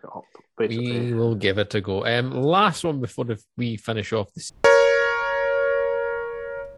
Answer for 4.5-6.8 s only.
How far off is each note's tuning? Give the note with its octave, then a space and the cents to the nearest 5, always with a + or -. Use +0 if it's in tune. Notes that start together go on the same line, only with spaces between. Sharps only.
A#4 +10 C#5 +0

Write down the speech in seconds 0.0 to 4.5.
it up. Basically. We will give it a go. Um, last one before we finish off this